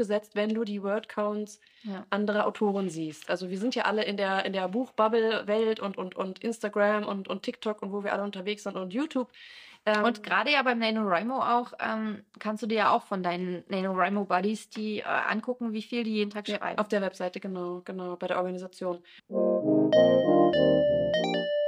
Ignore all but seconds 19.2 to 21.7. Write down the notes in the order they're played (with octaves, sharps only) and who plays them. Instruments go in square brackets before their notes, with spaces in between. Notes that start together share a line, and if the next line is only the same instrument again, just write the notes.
[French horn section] G3 A#3 F4 C5 D#5
C3 D#3 G#3 D#4
[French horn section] A#2 F3 C4 [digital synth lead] D#5
[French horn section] D#3 G3 D4 F4
[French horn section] D#2 D#3 G3 C4 [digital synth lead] D5
[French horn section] D2 C3 F3
[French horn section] F3 A#3 D4 G4 [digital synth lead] D#5
[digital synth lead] G5
D5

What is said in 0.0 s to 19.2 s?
gesetzt, wenn du die Wordcounts ja. anderer Autoren siehst? Also wir sind ja alle in der, in der Buchbubble-Welt und, und, und Instagram und, und TikTok und wo wir alle unterwegs sind und YouTube. Ähm, und gerade ja beim NaNoWriMo auch, ähm, kannst du dir ja auch von deinen NaNoWriMo-Buddies die äh, angucken, wie viel die jeden Tag schreiben. Ja, auf der Webseite, genau, genau, bei der Organisation.